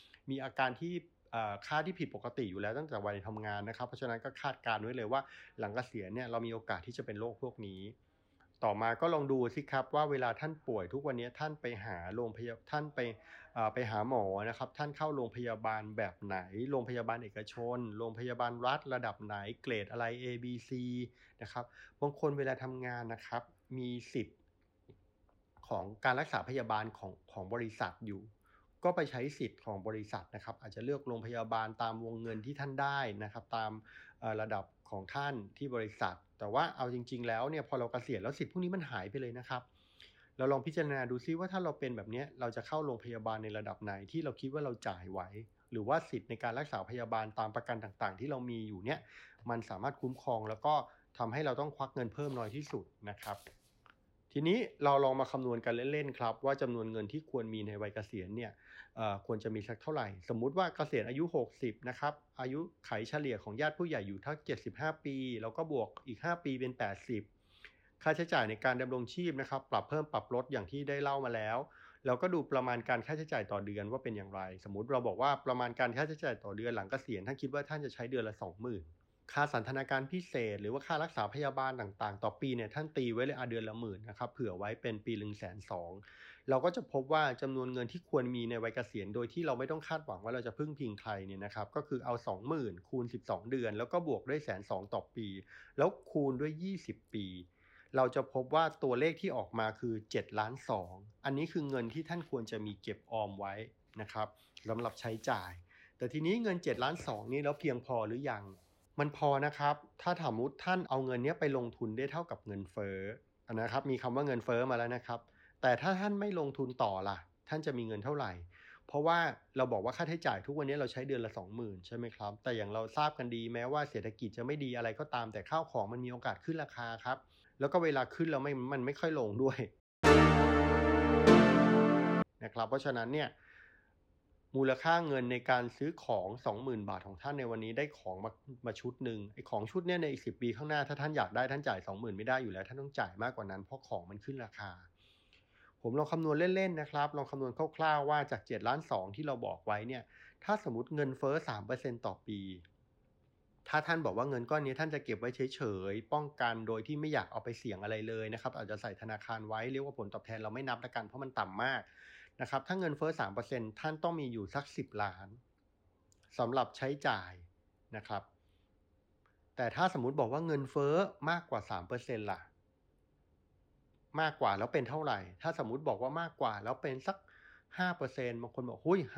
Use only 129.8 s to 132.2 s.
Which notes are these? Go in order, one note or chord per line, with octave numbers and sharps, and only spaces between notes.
D#2 D#3 A#3 D4 A4
C3 F3 A3 D4 A4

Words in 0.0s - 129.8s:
มีอาการที่ค่าที่ผิดปกติอยู่แล้วตั้งแต่วัยทำงานนะครับ เพราะฉะนั้นก็คาดการไว้เลยว่าหลังเกษียณเนี่ยเรามีโอกาสที่จะเป็นโรคพวกนี้ต่อมาก็ลองดูสิครับว่าเวลาท่านป่วยทุกวันนี้ท่านไปหาโรงพยาท่านไปไปหาหมอนะครับ ท่านเข้าโรงพยาบาลแบบไหน โรงพยาบาลเอกชน โรงพยาบาลรัฐระดับไหนเกรดอะไร A B C นะครับบางคนเวลาทำงานนะครับมีสิทธิ์ของการรักษาพยาบาลของของบริษัทอยู่ก็ไปใช้สิทธิ์ของบริษัทนะครับ อาจจะเลือกโรงพยาบาลตามวงเงินที่ท่านได้นะครับ ตามระดับของท่านที่บริษัท แต่ว่าเอาจริง ๆ แล้วเนี่ยพอเราเกษียณแล้วสิทธิ์พวกนี้มันหายไปเลยนะครับเราลองพิจารณาดูซิว่าถ้าเราเป็นแบบนี้เราจะเข้าโรงพยาบาลในระดับไหนที่เราคิดว่าเราจ่ายไหวหรือว่าสิทธิ์ในการรักษาพยาบาลตามประกันต่างๆ ที่เรามีอยู่เนี่ยมันสามารถคุ้มครองแล้วก็ทำให้เราต้องควักเงินเพิ่มน้อยที่สุดนะครับทีนี้เราลองมาคำนวณกันเล่นๆครับ ว่าจำนวนเงินที่ควรมีในวัยเกษียณเนี่ยควรจะมีสักเท่าไหร่ สมมุติว่าเกษียณอายุ 60 นะครับ อายุไขเฉลี่ยของญาติผู้ใหญ่อยู่ทั้ง 75 ปี แล้วก็บวกอีก 5 ปีเป็น 80 ค่าใช้จ่ายในการดำรงชีพนะครับ ปรับเพิ่มปรับลดอย่างที่ได้เล่ามาแล้ว เราก็ดูประมาณการค่าใช้จ่ายต่อเดือนว่าเป็นอย่างไร สมมติเราบอกว่าประมาณการค่าใช้จ่ายต่อเดือนหลังเกษียณท่านคิดว่าท่านจะใช้เดือนละ 20,000 ค่าสันทนาการพิเศษ หรือว่าค่ารักษาพยาบาลต่างๆ ต่อปีเนี่ยท่านตีไว้เลยอาเดือนละหมื่นนะครับเผื่อไว้เป็นปีหนึ่งแสนสอง เราก็จะพบว่าจำนวนเงินที่ควรมีในวัยเกษียณโดยที่เราไม่ต้องคาดหวังว่าเราจะพึ่งพิงใครเนี่ยนะครับก็คือเอา 20,000 คูณ 12 เดือน แล้วก็บวกด้วยแสนสองต่อปี แล้วคูณด้วย 20 ปี เราจะพบว่าตัวเลขที่ออกมาคือ7ล้าน 2อันนี้คือเงินที่ท่านควรจะมีเก็บออมไว้ นะครับสำหรับใช้จ่าย แต่ทีนี้เงิน7ล้าน2นี่แล้วเพียงพอหรือยัง มันพอนะครับ ถ้าถามุติท่านเอาเงินนี้ไปลงทุนได้เท่ากับเงินเฟ้อนะครับ มีคำว่าเงินเฟ้อมาแล้วนะครับแต่ถ้าท่านไม่ลงทุนต่อล่ะท่านจะมีเงินเท่าไหร่เพราะว่า เราบอกว่าค่าใช้จ่ายทุกวันนี้เราใช้เดือนละ 20,000 ใช่ไหมครับ แต่อย่างเราทราบกันดีแม้ว่าเศรษฐกิจจะไม่ดีอะไรก็ตามแต่ข้าวของมันมีโอกาสขึ้นราคาครับ แล้วก็เวลาขึ้นแล้วไม่ มันไม่ค่อยลงด้วย